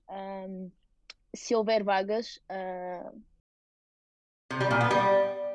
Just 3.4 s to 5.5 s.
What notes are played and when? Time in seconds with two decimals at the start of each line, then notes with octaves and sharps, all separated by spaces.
4.50 C3
4.60 G3
4.71 A#2
4.81 B3
4.91 G3